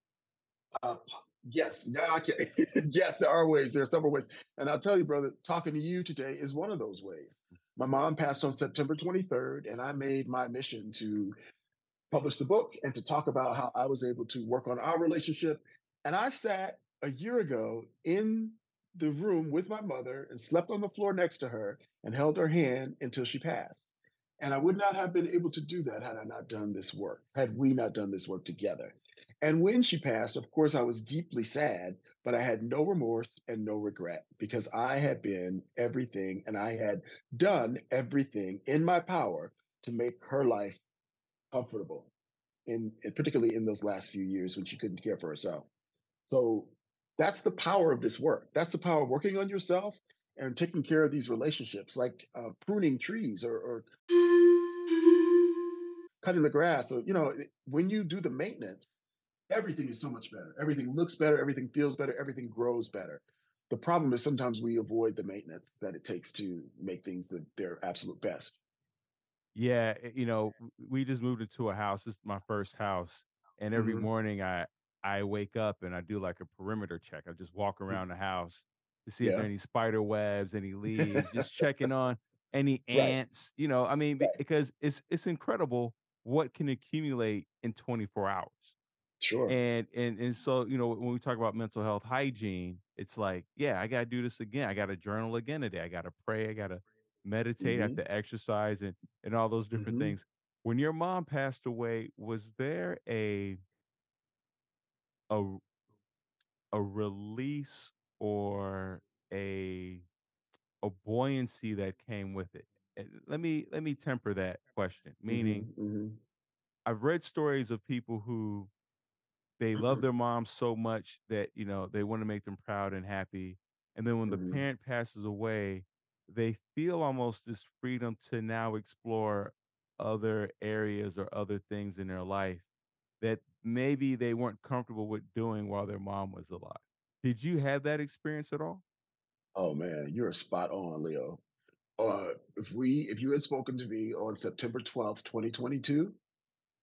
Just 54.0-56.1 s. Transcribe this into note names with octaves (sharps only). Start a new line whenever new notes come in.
F4
E4
F4